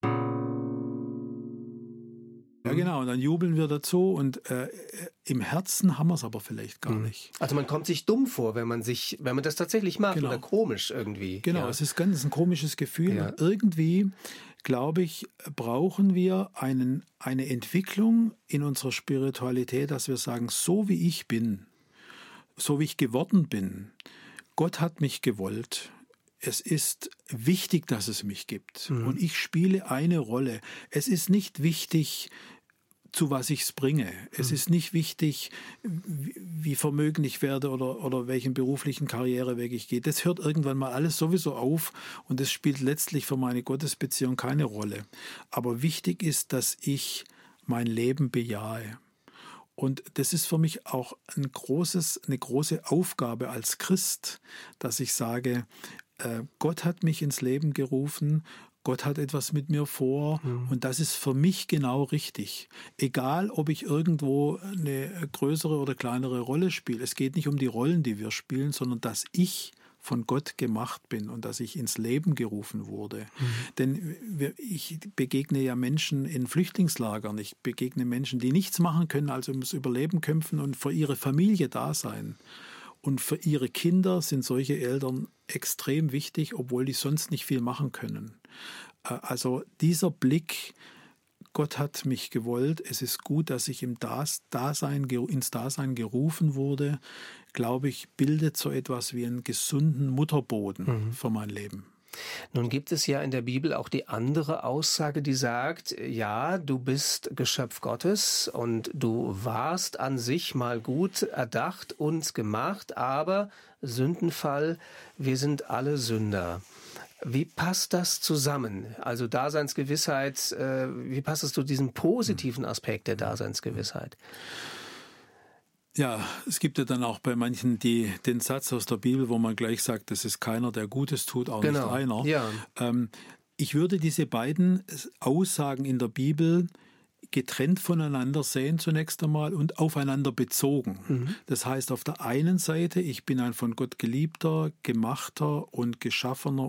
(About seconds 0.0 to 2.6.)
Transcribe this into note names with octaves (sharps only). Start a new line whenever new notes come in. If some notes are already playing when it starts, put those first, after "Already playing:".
A#2 C#3 B3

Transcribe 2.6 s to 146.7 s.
Ja, genau. Und dann jubeln wir dazu und äh, im Herzen haben wir es aber vielleicht gar mhm. nicht. Also man kommt sich dumm vor, wenn man sich, wenn man das tatsächlich macht genau. oder komisch irgendwie. Genau, ja. es ist ganz ein komisches Gefühl. Ja. Irgendwie glaube ich, brauchen wir einen, eine Entwicklung in unserer Spiritualität, dass wir sagen, so wie ich bin, so wie ich geworden bin, Gott hat mich gewollt. Es ist wichtig, dass es mich gibt. Mhm. Und ich spiele eine Rolle. Es ist nicht wichtig, zu was ich es bringe. Es mhm. ist nicht wichtig, wie vermögen ich werde oder, oder welchen beruflichen Karriereweg ich gehe. Das hört irgendwann mal alles sowieso auf und es spielt letztlich für meine Gottesbeziehung keine Rolle. Aber wichtig ist, dass ich mein Leben bejahe. Und das ist für mich auch ein großes, eine große Aufgabe als Christ, dass ich sage, äh, Gott hat mich ins Leben gerufen Gott hat etwas mit mir vor mhm. und das ist für mich genau richtig. Egal, ob ich irgendwo eine größere oder kleinere Rolle spiele. Es geht nicht um die Rollen, die wir spielen, sondern dass ich von Gott gemacht bin und dass ich ins Leben gerufen wurde. Mhm. Denn ich begegne ja Menschen in Flüchtlingslagern, ich begegne Menschen, die nichts machen können, also ums Überleben kämpfen und für ihre Familie da sein. Und für ihre Kinder sind solche Eltern extrem wichtig, obwohl die sonst nicht viel machen können. Äh, also dieser Blick, Gott hat mich gewollt, es ist gut, dass ich im Dasein, ins Dasein gerufen wurde, glaube ich, bildet so etwas wie einen gesunden Mutterboden mhm. für mein Leben. Nun gibt es ja in der Bibel auch die andere Aussage, die sagt, ja, du bist Geschöpf Gottes und du warst an sich mal gut erdacht und gemacht, aber Sündenfall, wir sind alle Sünder. Wie passt das zusammen? Also Daseinsgewissheit, äh, wie passt es zu diesem positiven Aspekt der Daseinsgewissheit? Ja, es gibt ja dann auch bei manchen die, den Satz aus der Bibel, wo man gleich sagt, es ist keiner, der Gutes tut, auch genau. nicht einer. Ja. Ähm, ich würde diese beiden Aussagen in der Bibel getrennt voneinander sehen zunächst einmal und aufeinander bezogen. Mhm. Das heißt, auf der einen Seite, ich bin ein von Gott geliebter, gemachter und geschaffener